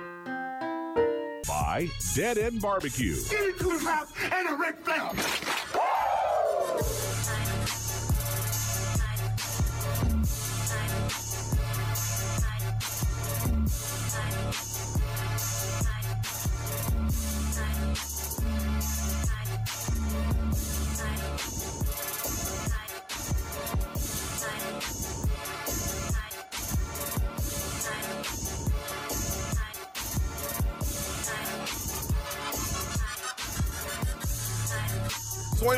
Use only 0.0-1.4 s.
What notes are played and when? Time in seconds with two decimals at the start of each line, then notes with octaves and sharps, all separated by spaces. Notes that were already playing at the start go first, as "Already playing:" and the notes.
Already playing: F3
0.26 C4
0.61 E4
0.96 D4 A#4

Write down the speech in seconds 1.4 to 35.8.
by Dead End Barbecue. Give me two shots and a Ric Flair. Swain